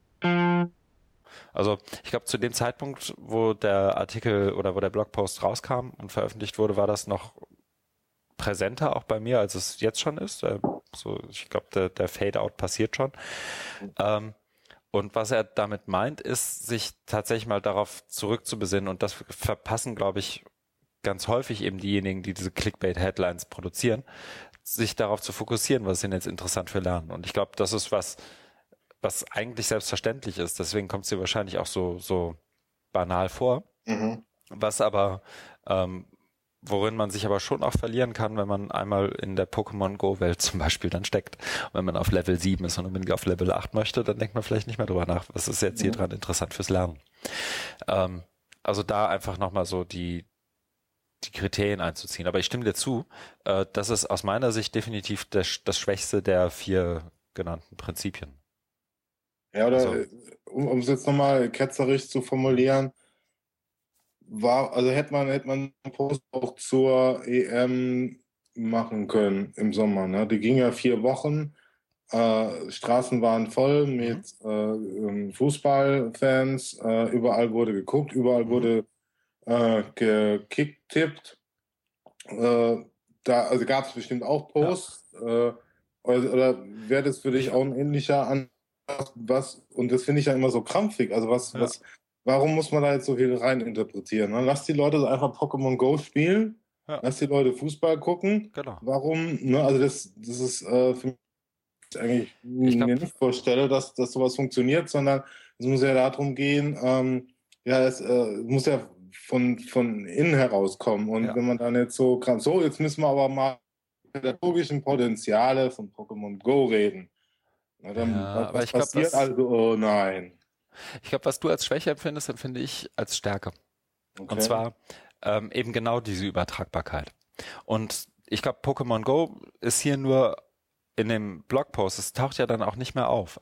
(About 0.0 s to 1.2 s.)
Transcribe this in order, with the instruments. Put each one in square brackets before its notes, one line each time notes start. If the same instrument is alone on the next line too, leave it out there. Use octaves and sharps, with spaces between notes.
[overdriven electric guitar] F3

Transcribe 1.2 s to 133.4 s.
Also ich glaube, zu dem Zeitpunkt, wo der Artikel oder wo der Blogpost rauskam und veröffentlicht wurde, war das noch präsenter auch bei mir, als es jetzt schon ist. Äh, so, ich glaube, der, der Fade-out passiert schon. Ähm, und was er damit meint, ist, sich tatsächlich mal darauf zurückzubesinnen. Und das verpassen, glaube ich, ganz häufig eben diejenigen, die diese Clickbait-Headlines produzieren, sich darauf zu fokussieren, was ist denn jetzt interessant für Lernen. Und ich glaube, das ist was, was eigentlich selbstverständlich ist. Deswegen kommt es dir wahrscheinlich auch so, so banal vor. Mhm. Was aber, ähm, worin man sich aber schon auch verlieren kann, wenn man einmal in der Pokémon Go-Welt zum Beispiel dann steckt. Und wenn man auf Level 7 ist und unbedingt auf Level 8 möchte, dann denkt man vielleicht nicht mehr drüber nach, was ist jetzt hier mhm. dran interessant fürs Lernen. Ähm, also da einfach nochmal so die, die Kriterien einzuziehen. Aber ich stimme dir zu, äh, das ist aus meiner Sicht definitiv das, das Schwächste der vier genannten Prinzipien. Ja, oder also, um, um es jetzt nochmal ketzerisch zu formulieren, war, also hätte man, hätte man einen Post auch zur EM machen können im Sommer. Ne? Die ging ja vier Wochen. Äh, Straßen waren voll mit mhm. äh, ähm, Fußballfans. Äh, überall wurde geguckt, überall mhm. wurde äh, gekickt-tippt. Äh, da also gab es bestimmt auch Posts. Ja. Äh, oder, oder wäre das für dich auch ein ähnlicher an was? Und das finde ich ja immer so krampfig. Also was, ja. was, warum muss man da jetzt so viel rein interpretieren? Ne? Lass die Leute einfach Pokémon Go spielen. Ja. Lass die Leute Fußball gucken. Genau. Warum? Ne? Also das, das ist äh, für mich eigentlich ich glaub, mir nicht vorstelle, dass, dass sowas funktioniert, sondern es muss ja darum gehen, ähm, ja, es äh, muss ja von, von innen herauskommen. Und ja. wenn man dann jetzt so kann, so, jetzt müssen wir aber mal pädagogischen Potenziale von Pokémon Go reden. Na, dann, ja, was passiert glaub, also? Oh nein. Ich glaube, was du als Schwäche empfindest, empfinde ich als Stärke. Okay. Und zwar ähm, eben genau diese Übertragbarkeit. Und ich glaube, Pokémon Go ist hier nur in dem Blogpost, es taucht ja dann auch nicht mehr auf.